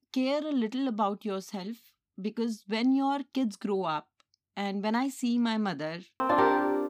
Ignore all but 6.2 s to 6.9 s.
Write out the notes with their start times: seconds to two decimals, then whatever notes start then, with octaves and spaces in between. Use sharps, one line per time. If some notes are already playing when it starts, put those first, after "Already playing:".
Already playing: A#3 C4
6.29 D4 F4
6.38 G4 A#4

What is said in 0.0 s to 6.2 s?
care a little about yourself because when your kids grow up and when I see my mother